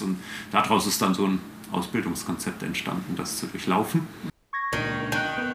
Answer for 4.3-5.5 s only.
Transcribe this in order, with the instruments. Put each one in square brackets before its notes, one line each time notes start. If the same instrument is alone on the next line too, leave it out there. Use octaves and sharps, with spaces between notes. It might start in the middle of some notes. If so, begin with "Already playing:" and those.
[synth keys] C#6 G#6 A#6
[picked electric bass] C#2 A#2 D4 [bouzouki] D#3
[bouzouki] D#3 [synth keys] F#6 G6
[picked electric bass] B3